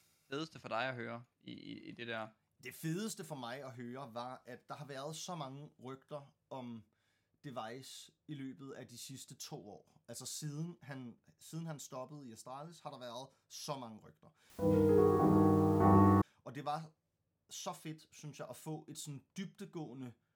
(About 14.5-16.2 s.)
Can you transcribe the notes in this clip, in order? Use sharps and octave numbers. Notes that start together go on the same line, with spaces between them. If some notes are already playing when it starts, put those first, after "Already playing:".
G2 D#3 B4
A#4
G#4
F#4
G4
G2 D#3 F#4
G2 D#3 F#4